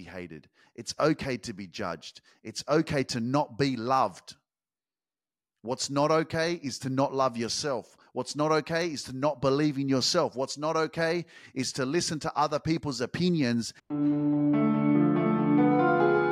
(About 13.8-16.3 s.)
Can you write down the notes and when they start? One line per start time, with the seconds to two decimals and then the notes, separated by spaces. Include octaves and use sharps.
13.90 D3
14.11 D3
14.32 D3
14.53 A3
14.74 D3
14.95 F3
15.16 A3
15.38 D3
15.58 B3
15.79 F4
16.00 G#4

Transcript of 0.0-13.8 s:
hated. It's okay to be judged. It's okay to not be loved. What's not okay is to not love yourself. What's not okay is to not believe in yourself. What's not okay is to listen to other people's opinions